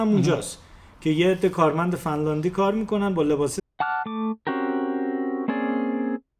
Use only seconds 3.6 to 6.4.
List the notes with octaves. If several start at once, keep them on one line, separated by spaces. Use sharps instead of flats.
F#5 A5 D6 F6 F#6
A3 D6
C4 C#4 F#4 G4 A#4
A#3 C4 C#4 G#4 D5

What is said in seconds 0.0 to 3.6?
هم اونجاست که یه عده کارمند فنلاندی کار می‌کنن با لباس